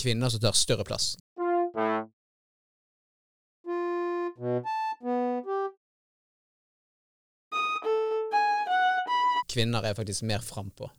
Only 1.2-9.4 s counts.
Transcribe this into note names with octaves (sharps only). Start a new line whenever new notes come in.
F4
A2
F4
B2
A5
B3
G4
D#6
A4
G#5
F#5
B5